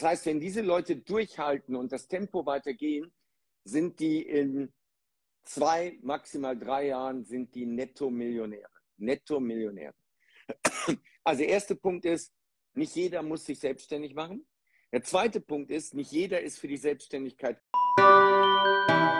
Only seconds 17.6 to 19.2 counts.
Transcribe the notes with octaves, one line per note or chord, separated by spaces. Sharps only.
B5
G3 G4 F#6
B5
G7
G6
E3 E4 G6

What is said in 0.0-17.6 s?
heißt, wenn diese Leute durchhalten und das Tempo weitergehen, sind die in zwei, maximal drei Jahren sind die Netto-Millionäre. Netto-Millionäre. Also erster Punkt ist, nicht jeder muss sich selbstständig machen. Der zweite Punkt ist, nicht jeder ist für die Selbstständigkeit